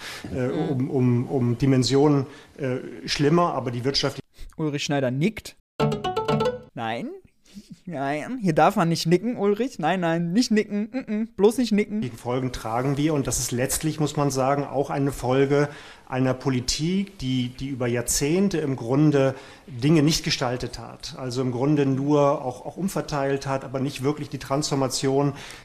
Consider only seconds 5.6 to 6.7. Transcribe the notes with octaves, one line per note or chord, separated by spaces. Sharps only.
D3 A3 A4
G#4
F#4
A4
D3 A3 A4
A4
B4